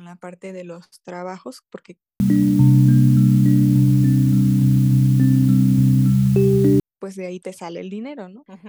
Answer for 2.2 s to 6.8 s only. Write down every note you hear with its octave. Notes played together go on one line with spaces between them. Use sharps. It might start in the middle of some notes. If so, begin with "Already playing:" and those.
Already playing: C3 G3 A#3
D4
C3
A#3
G3
D4
C3
C4
G3
C3
C3
C4
G3
C3
G3
G4
D4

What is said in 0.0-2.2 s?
la parte de los trabajos, porque